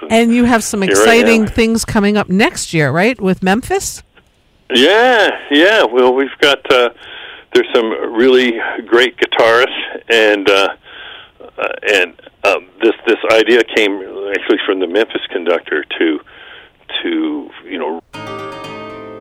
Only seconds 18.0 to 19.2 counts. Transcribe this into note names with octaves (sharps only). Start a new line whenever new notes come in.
A2 D#4
G4
A2 G4
D#4
A3 D#4
C4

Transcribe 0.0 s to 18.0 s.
and you have some exciting things coming up next year, right? With Memphis? Yeah, yeah. Well, we've got uh, there's some really great guitarists, and uh, uh, and um, this this idea came actually from the Memphis conductor to to you know